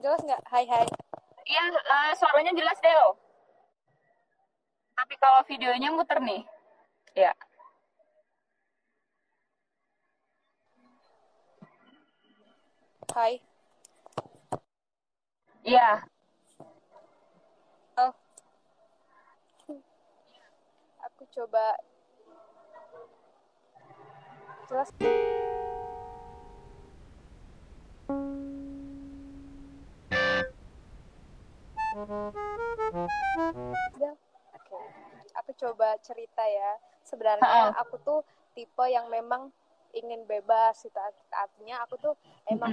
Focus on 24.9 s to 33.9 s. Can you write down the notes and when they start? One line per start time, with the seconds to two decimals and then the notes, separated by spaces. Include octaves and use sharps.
25.00 G4 G#4 A#4 F#5
28.09 C#4
30.12 F#2 C5 D5 A6
31.78 A5
31.93 G#3
32.08 G#3
32.35 G#4
32.57 A#4
32.78 A4
32.92 F3
33.08 G#5
33.22 G5
33.36 E4
33.53 B2
33.73 F#5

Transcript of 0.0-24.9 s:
Jelas nggak? Hai hai. Iya uh, suaranya jelas Deo tapi kalau videonya muter nih. Ya. Hai. Iya. Oh. Aku coba jelas